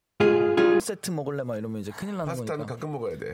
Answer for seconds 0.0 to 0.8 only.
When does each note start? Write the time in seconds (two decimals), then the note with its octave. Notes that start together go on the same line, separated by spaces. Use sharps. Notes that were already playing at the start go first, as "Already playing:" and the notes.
0.20 G#2 F4 G#4
0.57 G3 F4 G#4